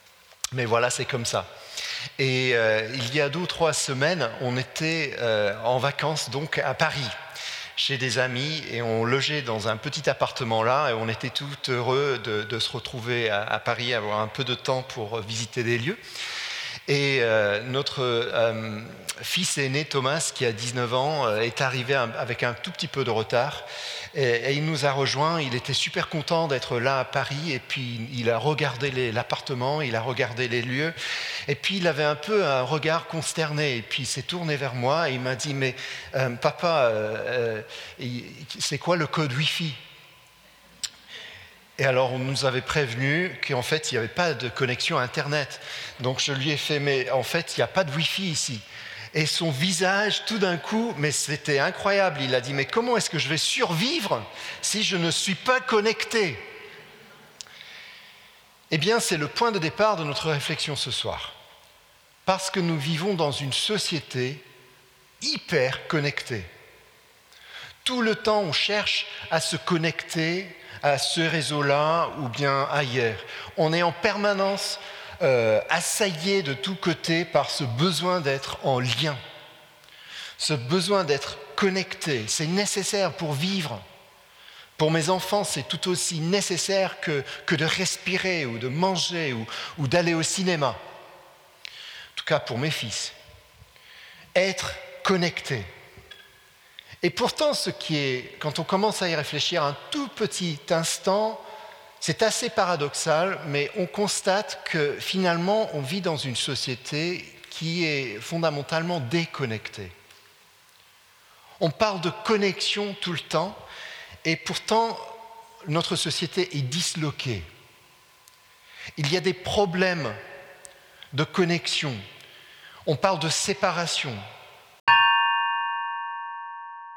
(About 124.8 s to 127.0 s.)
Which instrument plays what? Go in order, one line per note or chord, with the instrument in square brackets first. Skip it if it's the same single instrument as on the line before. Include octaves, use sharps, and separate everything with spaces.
[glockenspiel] A#5 C#6 G6 A6 D#7 F7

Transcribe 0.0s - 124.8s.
Mais voilà, c'est comme ça. Et euh, il y a deux ou trois semaines, on était euh, en vacances donc à Paris chez des amis et on logeait dans un petit appartement là et on était tout heureux de, se retrouver à, à, Paris, avoir un peu de temps pour visiter des lieux. Et euh, notre euh, fils aîné, Thomas, qui a 19 ans, euh, est arrivé avec un tout petit peu de retard. Et, il nous a rejoints. Il était super content d'être là à Paris. Et puis, il a regardé l'appartement, il a regardé les lieux. Et puis, il avait un peu un regard consterné. Et puis, il s'est tourné vers moi et il m'a dit Mais papa, c'est quoi le code Wi-Fi? Et alors, on nous avait prévenu qu'en fait, il n'y avait pas de connexion Internet. Donc, je lui ai fait, mais en fait, il n'y a pas de Wi-Fi ici. Et son visage, tout d'un coup, mais c'était incroyable. Il a dit, mais comment est-ce que je vais survivre si je ne suis pas connecté? Eh bien, c'est le point de départ de notre réflexion ce soir. Parce que nous vivons dans une société hyper connectée. Tout le temps, on cherche à se connecter à ce réseau-là ou bien ailleurs. On est en permanence euh, assaillé de tous côtés par ce besoin d'être en lien, ce besoin d'être connecté. C'est nécessaire pour vivre. Pour mes enfants, c'est tout aussi nécessaire que, que, de respirer ou de manger ou, ou d'aller au cinéma. En tout cas pour mes fils. Être connecté. Et pourtant, ce qui est, quand on commence à y réfléchir un tout petit instant, c'est assez paradoxal, mais on constate que finalement, on vit dans une société qui est fondamentalement déconnectée. On parle de connexion tout le temps, et pourtant, notre société est disloquée. Il y a des problèmes de connexion. On parle de séparation,